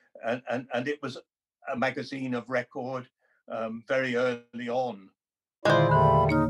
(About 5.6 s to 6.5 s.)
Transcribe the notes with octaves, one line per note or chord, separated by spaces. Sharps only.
A#2 D3 D#3 G#3 E4 F4 C5 D5
E2 A#2 D3 G3 A3 B5
A#3 D#4 C#5 F6